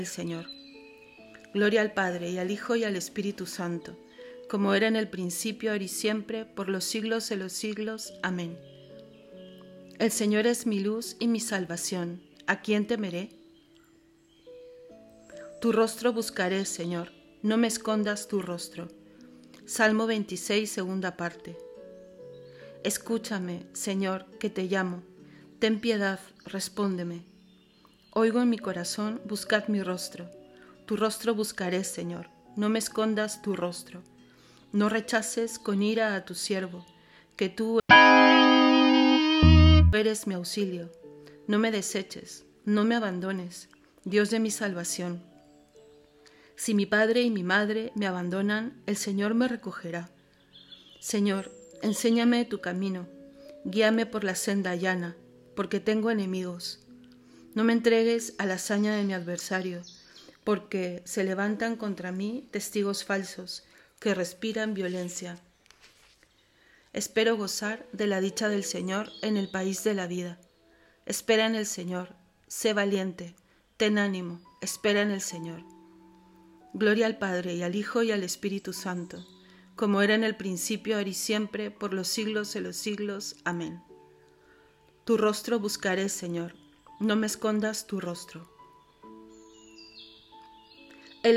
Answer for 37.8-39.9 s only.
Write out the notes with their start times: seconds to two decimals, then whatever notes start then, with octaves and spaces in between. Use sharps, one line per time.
37.91 C4 D#4 G#4 F#5 B5 G#6 D7
39.43 E2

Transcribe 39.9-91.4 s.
eres mi auxilio. No me deseches, no me abandones, Dios de mi salvación. Si mi padre y mi madre me abandonan, el Señor me recogerá. Señor, enséñame tu camino, guíame por la senda llana, porque tengo enemigos. No me entregues a la hazaña de mi adversario, porque se levantan contra mí testigos falsos que respiran violencia. Espero gozar de la dicha del Señor en el país de la vida. Espera en el Señor, sé valiente, ten ánimo, espera en el Señor. Gloria al Padre y al Hijo y al Espíritu Santo, como era en el principio, ahora y siempre, por los siglos de los siglos. Amén. Tu rostro buscaré, Señor, no me escondas tu rostro. Él